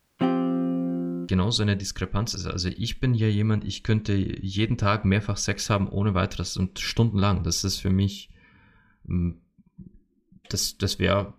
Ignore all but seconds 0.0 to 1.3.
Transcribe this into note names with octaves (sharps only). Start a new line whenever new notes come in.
F3 C4 F4 G4